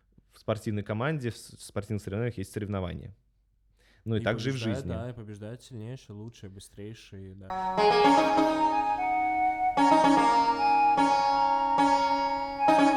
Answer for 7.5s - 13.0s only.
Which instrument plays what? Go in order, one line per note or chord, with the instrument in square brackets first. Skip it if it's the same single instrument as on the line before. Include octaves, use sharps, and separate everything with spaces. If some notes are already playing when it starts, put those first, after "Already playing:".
Already playing: [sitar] F#3
[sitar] G#3 [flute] G#5
[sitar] A#3
[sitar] C#4 [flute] A#5
[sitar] D#4 [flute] G#5
[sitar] D#4
[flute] G#5
A#5
G#5
G#5
F#5
[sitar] C#4 [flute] A#5
[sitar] D#4
C#4
A#3
[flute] G#5
[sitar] C#4 [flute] A#5
[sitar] C#4
[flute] G#5
[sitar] D#4
C#4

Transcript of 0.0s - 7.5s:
в спортивной команде, в спортивных соревнованиях есть соревнования. Ну и, также и в жизни. Да, и побеждает сильнейший, лучший, быстрейший, да.